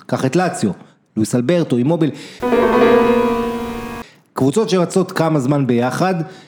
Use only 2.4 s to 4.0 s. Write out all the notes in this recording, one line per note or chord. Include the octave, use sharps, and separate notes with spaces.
B3
A#3
A3
B3
A#3
B3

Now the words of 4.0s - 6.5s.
קבוצות שרצות כמה זמן ביחד,